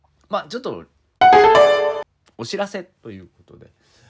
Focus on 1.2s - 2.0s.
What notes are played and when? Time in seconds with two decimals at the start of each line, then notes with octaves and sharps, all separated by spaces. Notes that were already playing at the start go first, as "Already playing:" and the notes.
1.21 F#5
1.33 G#4
1.44 A4
1.55 D5